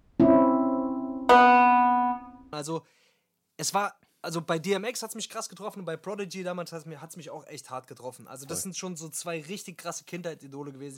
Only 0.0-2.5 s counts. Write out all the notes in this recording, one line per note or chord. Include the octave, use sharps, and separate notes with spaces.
C4 C#4 E4
B3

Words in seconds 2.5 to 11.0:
Also, es war, also bei DMX hat es mich krass getroffen und bei Prodigy damals hat es mich, auch echt hart getroffen. Also, das sind schon so zwei richtig krasse Kindheitsidole gewesen.